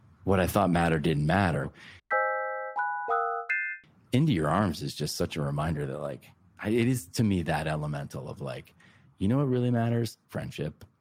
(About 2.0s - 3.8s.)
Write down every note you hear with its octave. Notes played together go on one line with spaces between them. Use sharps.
C5 D#5 G#5 E6 G6 B6
G#5 B5 F#6
A#4 F5 G5 D#6 E6 F#6
F#6 G6 A6 C7 D#7 E7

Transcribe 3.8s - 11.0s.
Into Your Arms is just such a reminder that like it is to me that elemental of like, you know what really matters? Friendship,